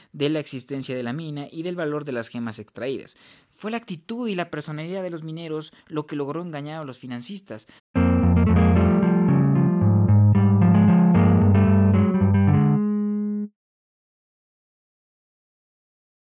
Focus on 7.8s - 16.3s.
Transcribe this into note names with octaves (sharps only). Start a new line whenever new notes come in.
F2 A#3 C4
F2
A#3
F2 A3
G#3 A#3
F3 G3 A3
F3
C#3
F3
G#2
G#2
G#2 G3
F3
G#3
F3
G2 G#3 A#3
G2
G3 A3
G2
F#3 G#3
G3
G2
G3
D3
G#3